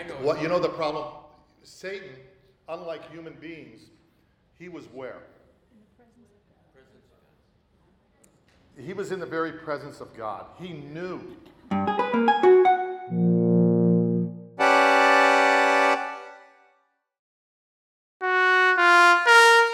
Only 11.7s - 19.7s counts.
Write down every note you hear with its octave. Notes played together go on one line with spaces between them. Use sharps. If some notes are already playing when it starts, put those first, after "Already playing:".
G2
G#4
B4
A#3
G#5
F#4
F#5
A#2 F3
C#4 G4 B4 D5 F#5 A5
F#4
F4
A#4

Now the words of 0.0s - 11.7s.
know. What, you know the problem? Satan, unlike human beings, he was where? In the presence of God. Presence of God. He was in the very presence of God. He knew.